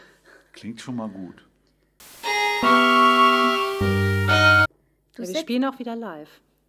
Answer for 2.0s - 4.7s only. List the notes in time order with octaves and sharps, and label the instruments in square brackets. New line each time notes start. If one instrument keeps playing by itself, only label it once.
[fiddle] G#4 A#5
[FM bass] B3 [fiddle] G4 [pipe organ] E5 F6 [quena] C#6
[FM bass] G2 [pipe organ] A#4
[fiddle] D#4 D#5 [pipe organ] F#5 [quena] F6